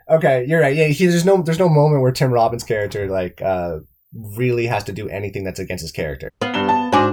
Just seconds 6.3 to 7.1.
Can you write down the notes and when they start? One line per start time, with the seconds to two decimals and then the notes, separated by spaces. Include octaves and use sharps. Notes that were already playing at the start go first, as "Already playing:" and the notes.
6.41 B3 F5
6.54 G2 E7 G7
6.69 A5
6.92 G#2 D4 F#4 C5 G#5 D6